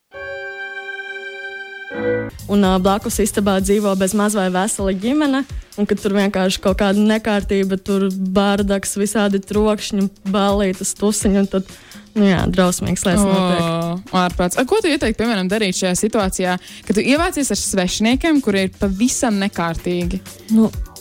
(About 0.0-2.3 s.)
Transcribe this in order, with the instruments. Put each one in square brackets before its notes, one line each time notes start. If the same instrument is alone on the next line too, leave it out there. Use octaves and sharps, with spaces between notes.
[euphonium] G4 [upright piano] C#5 [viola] G5
[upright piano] A1 C#4 [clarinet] B4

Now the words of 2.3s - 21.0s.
Un uh, blakus istabā dzīvo bez maz vai vesela ģimene. Un kad tur vienkārši kaut kāda nekārtība, tur bārdaks, visādi trokšņi, balītas, tusiņi. Tad, nu jā, drausmīgs lietas notiek. Ārprāts. A, Ko tu ieteiktu, piemēram, darīt šajā situācijā, kad tu ievācies ar svešiniekiem, kuri ir pavisam nekārtīgi? Nu,